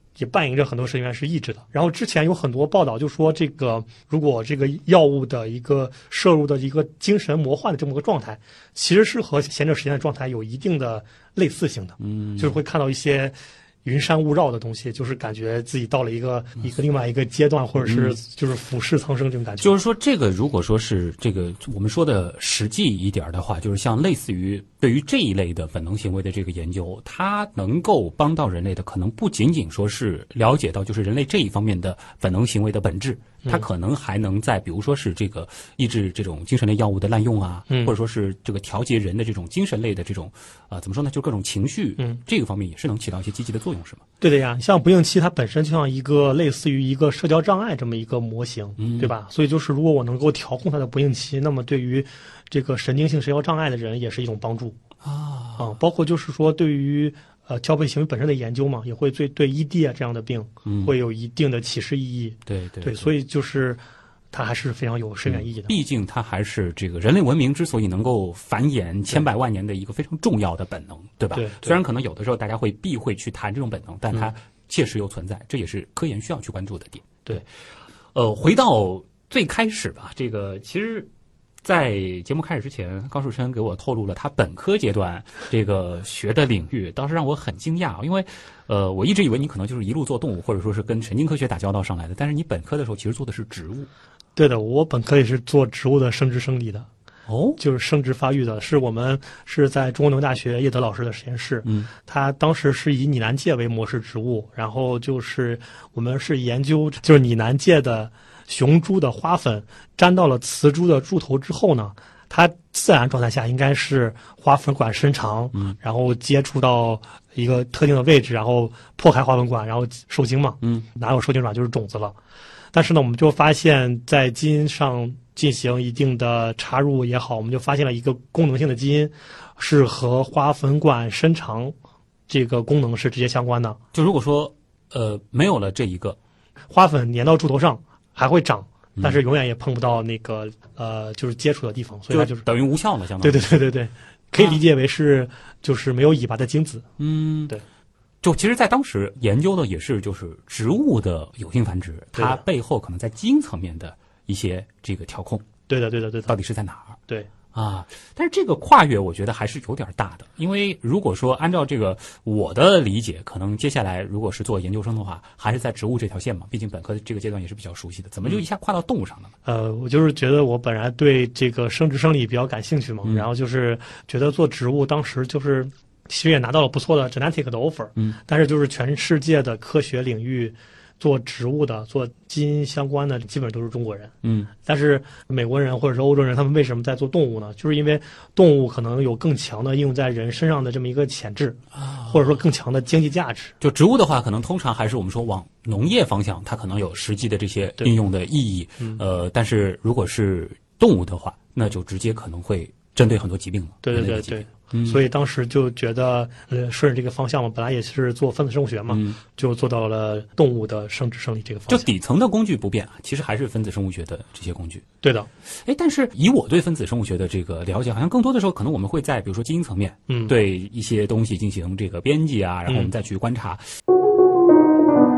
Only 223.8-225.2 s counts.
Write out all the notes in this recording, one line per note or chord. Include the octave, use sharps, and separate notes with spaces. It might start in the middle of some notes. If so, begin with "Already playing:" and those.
F#4
G#4
F#4
F4
D#4
D#4
D4
B3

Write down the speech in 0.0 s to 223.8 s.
也伴随着很多神经元是抑制的。然后之前有很多报道就说，这个如果这个药物的一个摄入的一个精神魔幻的这么个状态，其实是和闲着时间的状态有一定的类似性的，嗯，就是会看到一些。云山雾绕的东西，就是感觉自己到了一个一个另外一个阶段，或者是就是俯视苍生这种感觉。就是说，这个如果说是这个我们说的实际一点的话，就是像类似于对于这一类的本能行为的这个研究，它能够帮到人类的，可能不仅仅说是了解到就是人类这一方面的本能行为的本质，它可能还能在比如说是这个抑制这种精神类药物的滥用啊，或者说是这个调节人的这种精神类的这种啊怎么说呢，就各种情绪，嗯，这个方面也是能起到一些积极的作用，是吗？对的呀，像不应期，它本身就像一个类似于一个社交障碍这么一个模型，对吧？所以就是如果我能够调控它的不应期，那么对于这个神经性社交障碍的人也是一种帮助啊啊。包括就是说对于 呃交配行为本身的研究嘛，也会对对 ED 啊这样的病 会有一定的启示意义。对对对，所以就是。它还是非常有深远意义的。毕竟它还是这个人类文明之所以能够繁衍千百万年的一个非常重要的本能，对吧？对。虽然可能有的时候大家会避讳去谈这种本能，但它切实又存在，这也是科研需要去关注的点。对。呃，回到最开始吧，这个其实，在节目开始之前，高树琛给我透露了他本科阶段这个学的领域，当时让我很惊讶，因为呃，我一直以为你可能就是一路做动物，或者说是跟神经科学打交道上来的，但是你本科的时候其实做的是植物。对的，我本科也是做植物的生殖生理的，哦，就是生殖发育的，是我们是在中国农业大学叶德老师的实验室，嗯，他当时是以拟南芥为模式植物，然后就是我们是研究就是拟南芥的雄猪的花粉沾到了雌猪的猪头之后呢，它自然状态下应该是花粉管伸长，嗯，然后接触到一个特定的位置，然后破开花粉管，然后受精嘛，嗯，哪有受精卵就是种子了。但是呢，我们就发现，在基因上进行一定的插入也好，我们就发现了一个功能性的基因，是和花粉管伸长这个功能是直接相关的。就如果说呃没有了这一个，花粉粘到柱头上还会长，但是永远也碰不到那个呃就是接触的地方，所以它就是等于无效了，相当于。对对对对对，可以理解为是就是没有尾巴的精子。嗯，对。就其实，在当时研究的也是就是植物的有性繁殖，它背后可能在基因层面的一些这个调控。对的，对的，对的。到底是在哪儿？对啊，但是这个跨越，我觉得还是有点大的。因为如果说按照这个我的理解，可能接下来如果是做研究生的话，还是在植物这条线嘛。毕竟本科这个阶段也是比较熟悉的，怎么就一下跨到动物上了呢？呃，我就是觉得我本来对这个生殖生理比较感兴趣嘛，然后就是觉得做植物，当时就是。其实也拿到了不错的 genetic 的 offer，嗯，但是就是全世界的科学领域 做植物的、做基因相关的，基本都是中国人，嗯，但是美国人或者是欧洲人，他们为什么在做动物呢？就是因为动物可能有更强的应用在人身上的这么一个潜质，啊，或者说更强的经济价值。就植物的话，可能通常还是我们说往农业方向，它可能有实际的这些应用的意义，呃，但是如果是动物的话，那就直接可能会针对很多疾病了。对对对对。嗯，所以当时就觉得，呃，顺着这个方向嘛，本来也是做分子生物学嘛，就做到了动物的生殖生理这个方向。就底层的工具不变啊，其实还是分子生物学的这些工具。对的，哎，但是以我对分子生物学的这个了解，好像更多的时候，可能我们会在比如说基因层面，嗯，对一些东西进行这个编辑啊，然后我们再去观察